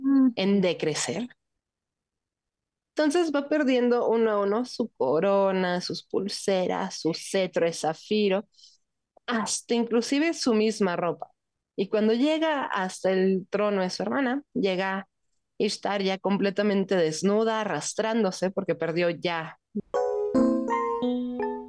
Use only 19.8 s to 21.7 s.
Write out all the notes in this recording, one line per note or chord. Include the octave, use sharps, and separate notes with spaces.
G#4 B4 C#5 F#5
A#3 C4 E4 C5
A#4 A#5 C6
B3
G#4 A5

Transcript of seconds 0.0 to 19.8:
en decrecer. Entonces va perdiendo uno a uno su corona, sus pulseras, su cetro de zafiro, hasta inclusive su misma ropa. Y cuando llega hasta el trono de su hermana, llega Ishtar ya completamente desnuda, arrastrándose porque perdió ya